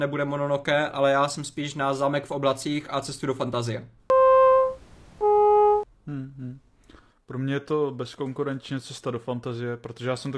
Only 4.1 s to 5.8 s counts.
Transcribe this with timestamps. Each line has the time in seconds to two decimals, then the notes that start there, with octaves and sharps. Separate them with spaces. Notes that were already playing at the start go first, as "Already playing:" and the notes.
Already playing: C5
5.22 G#4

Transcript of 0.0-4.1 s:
nebude Mononoke, ale já jsem spíš na Zámek v oblacích a Cestu do fantazie.